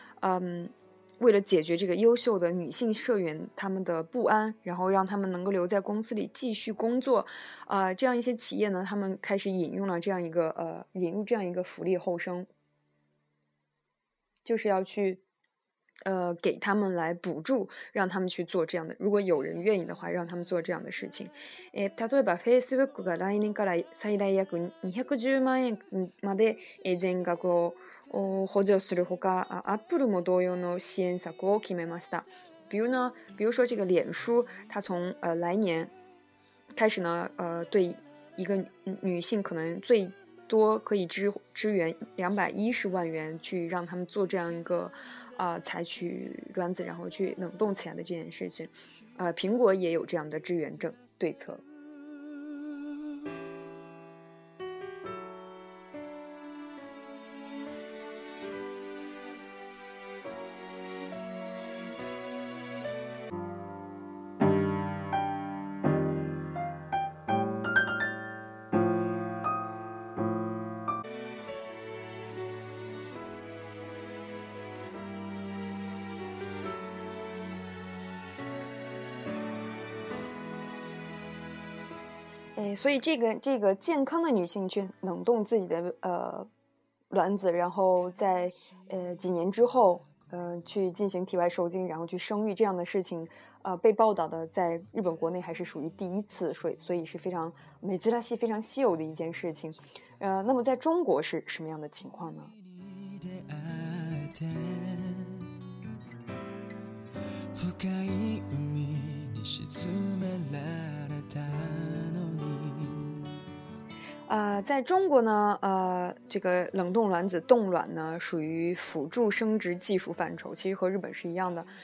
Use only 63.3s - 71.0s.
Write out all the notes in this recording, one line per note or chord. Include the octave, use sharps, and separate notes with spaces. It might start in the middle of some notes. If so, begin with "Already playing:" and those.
Already playing: G2 F3
G2 D#3 G3
G5
F2 D#3 G3
F5
G5
A2 G3 G5
F6
G6
F6
A6
A2 F3
D#6
A2 F3
D6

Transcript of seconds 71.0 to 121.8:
所以，这个这个健康的女性去冷冻自己的呃卵子，然后在呃几年之后，呃去进行体外受精，然后去生育这样的事情，呃被报道的，在日本国内还是属于第一次，所以所以是非常美滋拉稀非常稀有的一件事情。呃，那么在中国是什么样的情况呢？呃，在中国呢，呃，这个冷冻卵子冻卵呢，属于辅助生殖技术范畴，其实和日本是一样的。